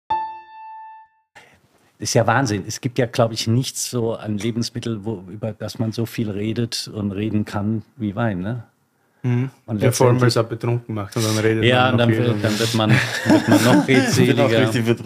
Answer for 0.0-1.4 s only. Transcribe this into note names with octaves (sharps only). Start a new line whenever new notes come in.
A5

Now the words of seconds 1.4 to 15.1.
ist ja Wahnsinn. Es gibt ja, glaube ich, nichts so an Lebensmittel, wo, über das man so viel redet und reden kann wie Wein, ne? Und Ja, vor allem, weil es auch betrunken macht und dann redet ja, man und dann, noch viel. wird- dann wird man, wird man noch redseliger.